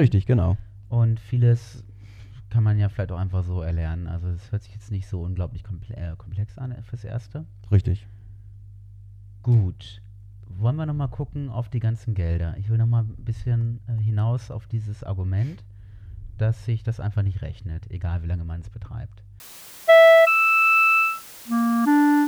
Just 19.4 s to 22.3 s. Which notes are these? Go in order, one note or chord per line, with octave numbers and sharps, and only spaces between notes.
E5
E6
A#3
D4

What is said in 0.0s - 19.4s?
Richtig, genau. Und vieles kann man ja vielleicht auch einfach so erlernen. Also es hört sich jetzt nicht so unglaublich komple äh, komplex an fürs Erste. Richtig. Gut. Wollen wir nochmal gucken auf die ganzen Gelder? Ich will nochmal ein bisschen äh, hinaus auf dieses Argument, dass sich das einfach nicht rechnet, egal wie lange man es betreibt.